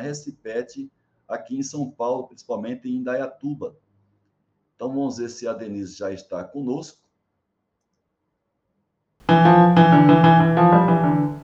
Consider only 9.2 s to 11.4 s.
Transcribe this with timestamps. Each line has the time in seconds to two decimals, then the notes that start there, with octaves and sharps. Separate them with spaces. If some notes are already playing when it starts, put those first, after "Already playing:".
9.29 E3
9.45 F3
9.77 E3
9.92 D3
10.09 E3
10.24 E3
10.40 E3
10.57 F3
10.72 G3
10.88 E3
11.04 D3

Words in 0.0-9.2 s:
Recipet aqui em São Paulo, principalmente em Indaiatuba, então, vamos ver se a Denise já está conosco.